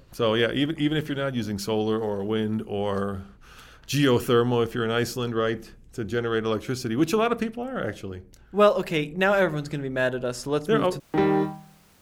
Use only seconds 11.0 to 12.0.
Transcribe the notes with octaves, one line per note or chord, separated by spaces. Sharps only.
D#3 G3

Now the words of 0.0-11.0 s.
So yeah, even even if you're not using solar or wind or geothermal, if you're in Iceland, right, to generate electricity, which a lot of people are actually. Well, okay, now everyone's going to be mad at us, so let's There- move to